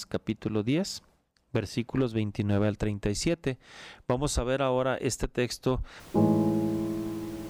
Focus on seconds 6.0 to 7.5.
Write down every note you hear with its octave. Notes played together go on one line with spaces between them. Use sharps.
A2 E3 G#3 D#4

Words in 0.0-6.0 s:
capítulo 10, versículos 29 al 37. Vamos a ver ahora este texto